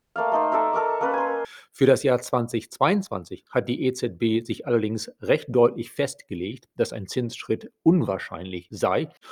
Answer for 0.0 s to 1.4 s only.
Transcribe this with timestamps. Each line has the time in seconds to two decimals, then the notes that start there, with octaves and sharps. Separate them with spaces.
0.16 A3 A#3 D5 F5
0.32 A3 D#4 C5
0.52 A4 D5 E5 A#5
0.73 A4 A#4 C#6 D6
1.01 A#3 C#4 A#4 B4
1.14 G#5 C6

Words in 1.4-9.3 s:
Für das Jahr 2022 hat die EZB sich allerdings recht deutlich festgelegt, dass ein Zinsschritt unwahrscheinlich sei.